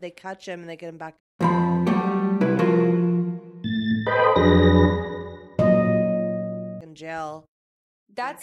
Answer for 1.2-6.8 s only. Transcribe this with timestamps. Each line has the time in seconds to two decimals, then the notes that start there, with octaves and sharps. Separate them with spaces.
1.40 F2 F3 B5
1.86 F#3 G3 A3 G4
2.41 C2 E4 B4
2.59 F3 F4 F#4 A#4
3.64 A2 A6
4.07 A4 B4 C5 D#5 G5 B5
4.36 F2 F#3 D4 G#4 B4 A#6
5.59 A#2 F#3 D#5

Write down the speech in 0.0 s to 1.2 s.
they catch him and they get him back